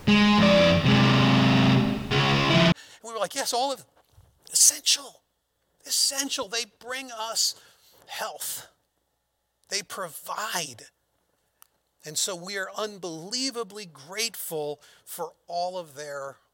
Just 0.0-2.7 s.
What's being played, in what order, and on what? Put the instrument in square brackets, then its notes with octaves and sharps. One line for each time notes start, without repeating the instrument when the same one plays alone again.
[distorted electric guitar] G#3
F2 D5
C3 G#3
C#2 G#3
F3 E4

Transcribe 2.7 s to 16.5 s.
And we were like, yes, all of essential, essential. They bring us health, they provide. And so we are unbelievably grateful for all of their